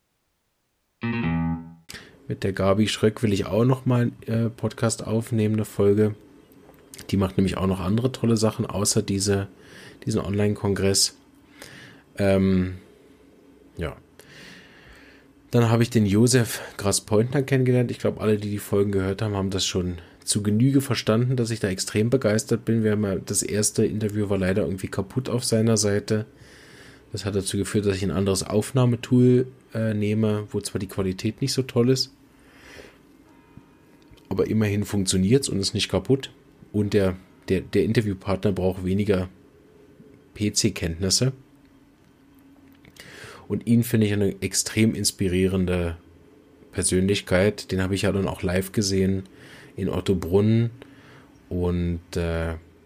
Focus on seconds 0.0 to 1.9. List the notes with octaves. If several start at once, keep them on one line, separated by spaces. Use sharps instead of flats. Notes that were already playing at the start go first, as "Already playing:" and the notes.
A#2
A#2
E2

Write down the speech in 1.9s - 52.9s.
Mit der Gabi Schröck will ich auch noch mal einen äh, Podcast aufnehmen, eine Folge. Die macht nämlich auch noch andere tolle Sachen, außer diese, diesen Online-Kongress. Ähm, ja. Dann habe ich den Josef Graspointner kennengelernt. Ich glaube, alle, die die Folgen gehört haben, haben das schon zu Genüge verstanden, dass ich da extrem begeistert bin. Wir haben ja, das erste Interview war leider irgendwie kaputt auf seiner Seite. Das hat dazu geführt, dass ich ein anderes Aufnahmetool äh, nehme, wo zwar die Qualität nicht so toll ist, aber immerhin funktioniert es und ist nicht kaputt. Und der, der, der Interviewpartner braucht weniger PC-Kenntnisse. Und ihn finde ich eine extrem inspirierende Persönlichkeit. Den habe ich ja dann auch live gesehen in Ottobrunn. Und äh,